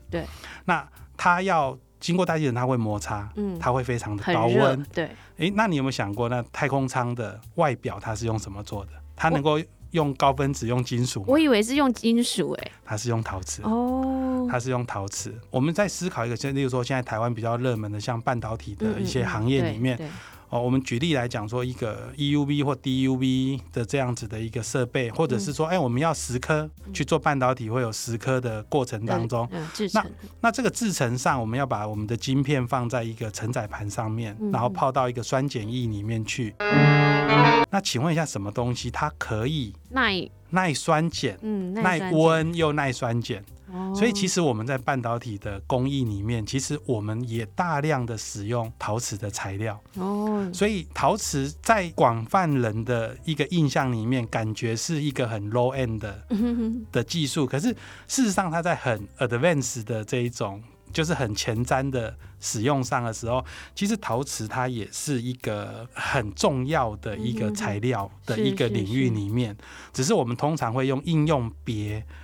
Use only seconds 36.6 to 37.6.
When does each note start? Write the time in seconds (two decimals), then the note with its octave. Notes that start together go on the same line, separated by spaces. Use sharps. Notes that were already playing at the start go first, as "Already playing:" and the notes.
Already playing: G#3
36.69 D3
37.28 D3 A3
37.37 B3
37.44 A#3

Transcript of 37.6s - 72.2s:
那请问一下，什么东西它可以耐。耐酸碱，嗯，耐温又耐酸碱？所以其实我们在半导体的工艺里面，其实我们也大量的使用陶瓷的材料。哦，所以陶瓷在广泛人的一个印象里面，感觉是一个很 low end 的 的技术，可是 事实上它在很 advanced 的这一种。就是很前瞻的使用上的时候，其实陶瓷它也是一个很重要的一个材料的一个领域里面，只是我们通常会用应用别